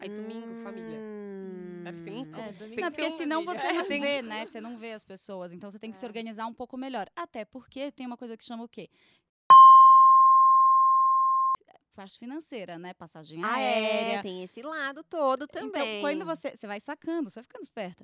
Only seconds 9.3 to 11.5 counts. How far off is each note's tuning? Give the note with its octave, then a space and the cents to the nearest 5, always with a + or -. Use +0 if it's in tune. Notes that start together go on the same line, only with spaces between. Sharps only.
C6 +20